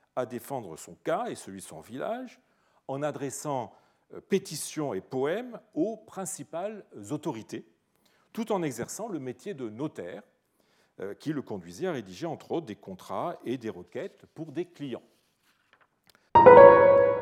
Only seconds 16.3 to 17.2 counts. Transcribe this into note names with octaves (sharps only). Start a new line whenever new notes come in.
A#5
B4
C#5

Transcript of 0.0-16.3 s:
à défendre son cas et celui de son village, en adressant euh, pétitions et poèmes aux principales autorités, tout en exerçant le métier de notaire, euh, qui le conduisait à rédiger entre autres des contrats et des requêtes pour des clients.